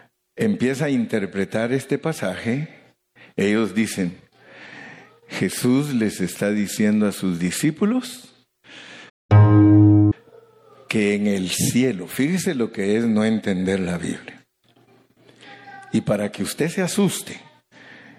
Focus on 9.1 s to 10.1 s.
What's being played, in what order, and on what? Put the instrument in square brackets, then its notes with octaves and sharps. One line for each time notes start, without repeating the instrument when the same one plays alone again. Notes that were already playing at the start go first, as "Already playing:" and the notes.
[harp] G#2